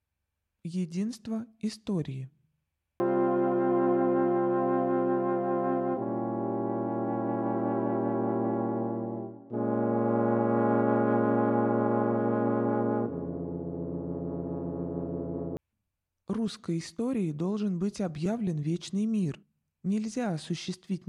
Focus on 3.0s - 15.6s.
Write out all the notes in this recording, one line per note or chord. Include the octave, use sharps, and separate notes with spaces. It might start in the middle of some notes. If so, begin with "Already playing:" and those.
Already playing: C3 G3 C4 F4
A#2 G3 C#4 E4 G4
A#2 G#3 C#4
F2 C#3 E3